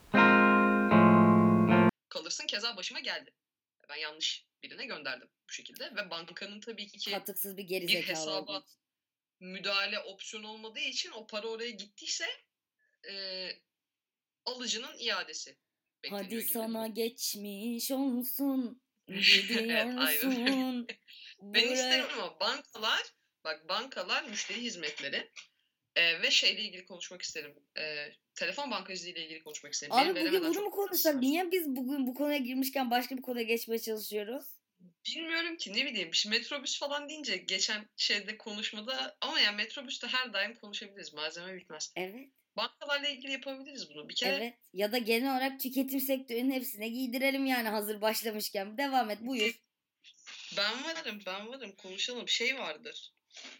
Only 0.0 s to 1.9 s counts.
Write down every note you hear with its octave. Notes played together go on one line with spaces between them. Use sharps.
G#3 C4 F4 A#4
A2 F3 G#3
A2 F3 A#3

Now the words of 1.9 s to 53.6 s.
kalırsın. Keza başıma geldi. Ben yanlış birine gönderdim bu şekilde. Ve bankanın tabii ki Katıksız bir geri bir hesaba müdahale opsiyonu olmadığı için o para oraya gittiyse e, alıcının iadesi Hadi gibi. sana geçmiş olsun. Gidiyorsun. Ben Buraya- isterim ama bankalar bak bankalar müşteri hizmetleri e, ve şeyle ilgili konuşmak isterim. E, telefon bankacılığı ile ilgili konuşmak isterim. Abi Benim bugün bunu mu konuşsak? Niye biz bugün bu konuya girmişken başka bir konuya geçmeye çalışıyoruz? Bilmiyorum ki ne bileyim. Şimdi metrobüs falan deyince geçen şeyde konuşmada ama yani metrobüste her daim konuşabiliriz. Malzeme bitmez. Evet. Bankalarla ilgili yapabiliriz bunu. Bir kere Evet. Ya da genel olarak tüketim sektörünün hepsine giydirelim yani hazır başlamışken. Devam et buyur. ben varım ben varım konuşalım. Şey vardır.